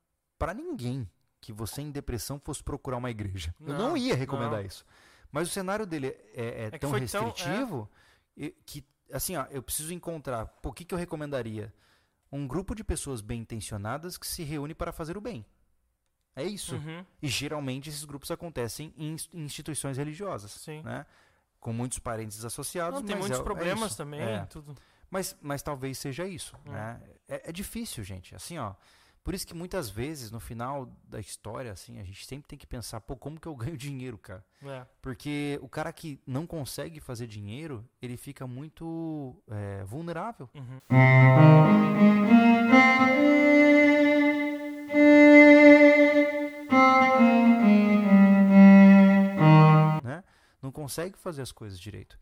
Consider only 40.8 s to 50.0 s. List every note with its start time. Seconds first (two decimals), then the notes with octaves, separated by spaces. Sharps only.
40.92 C3
41.36 D#3
41.66 G#3
41.95 G#3
42.25 A#3
42.70 C4
43.15 D4
44.92 D4
46.71 C4
47.15 A#3
47.60 G#3
48.04 G3
48.50 G3
49.39 D#3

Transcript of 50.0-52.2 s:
né? Não consegue fazer as coisas direito.